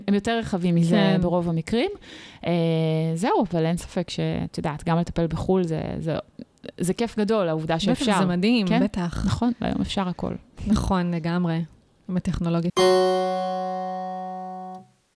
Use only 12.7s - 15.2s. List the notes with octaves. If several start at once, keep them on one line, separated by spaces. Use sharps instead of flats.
F#3 F#4 C6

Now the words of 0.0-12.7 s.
הם יותר רחבים מזה כן. ברוב המקרים. Uh, זהו, אבל אין ספק שאת יודעת, גם לטפל בחו"ל זה, זה, זה כיף גדול, העובדה שאפשר. בטח, זה מדהים, כן? בטח. נכון, והיום אפשר הכל. נכון, לגמרי. עם הטכנולוגיה